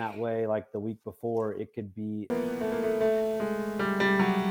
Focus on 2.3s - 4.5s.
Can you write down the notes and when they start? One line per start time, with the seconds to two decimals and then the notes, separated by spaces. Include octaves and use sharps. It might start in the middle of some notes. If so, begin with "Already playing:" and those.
Already playing: E3 F3 A#3 B3
2.61 A3
2.72 A#3
2.83 A3
3.01 A3
3.40 G#3
3.79 G3
4.00 G3
4.19 F#3